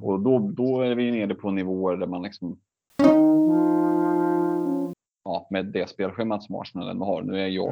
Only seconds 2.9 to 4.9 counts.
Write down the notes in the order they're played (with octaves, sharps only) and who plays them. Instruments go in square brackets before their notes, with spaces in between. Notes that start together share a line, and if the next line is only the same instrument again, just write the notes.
[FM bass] C#4
[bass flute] D#3 [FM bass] D#4
[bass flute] F3
[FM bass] C#4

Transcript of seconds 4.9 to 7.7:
ja, med det spelschemat som Arsenal ändå har. Nu är ju mm.